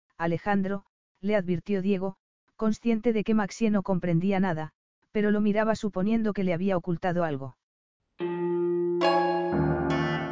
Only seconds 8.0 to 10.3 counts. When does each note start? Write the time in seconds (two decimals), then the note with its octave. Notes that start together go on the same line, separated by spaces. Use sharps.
8.20 F3
9.01 E4 C#5 G#5
9.52 A1 D#2
9.90 A3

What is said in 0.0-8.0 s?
Alejandro, le advirtió Diego, consciente de que Maxie no comprendía nada, pero lo miraba suponiendo que le había ocultado algo.